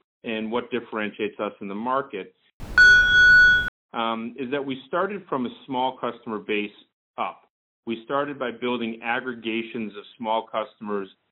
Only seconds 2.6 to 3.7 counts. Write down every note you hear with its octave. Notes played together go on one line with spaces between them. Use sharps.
F#6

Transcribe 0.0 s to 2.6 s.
and what differentiates us in the market